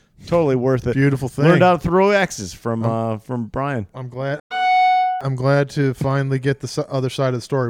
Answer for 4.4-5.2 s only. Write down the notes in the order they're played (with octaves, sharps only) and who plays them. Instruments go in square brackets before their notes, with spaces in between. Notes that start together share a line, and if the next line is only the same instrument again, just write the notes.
[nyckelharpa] F#5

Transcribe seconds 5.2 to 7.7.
I'm glad to finally get the s- other side of the story.